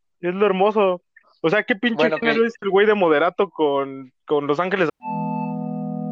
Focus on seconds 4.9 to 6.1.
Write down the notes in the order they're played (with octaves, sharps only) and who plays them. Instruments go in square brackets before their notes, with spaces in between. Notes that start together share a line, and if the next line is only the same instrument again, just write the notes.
[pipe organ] E3 G#3 B3 A5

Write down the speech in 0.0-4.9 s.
Es lo hermoso. O sea, qué pinche Bueno, género es el güey de moderato con, con Los Ángeles